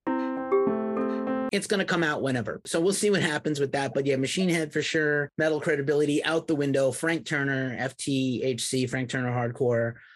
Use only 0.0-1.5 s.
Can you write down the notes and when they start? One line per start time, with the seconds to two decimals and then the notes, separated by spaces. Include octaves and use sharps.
0.07 C4 E4
0.37 C4
0.52 G4
0.67 A3
0.97 C4 A4
1.27 C4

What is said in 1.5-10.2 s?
it's going to come out whenever. So we'll see what happens with that. But yeah, Machine Head for sure. Metal credibility out the window. Frank Turner, FTHC, Frank Turner Hardcore,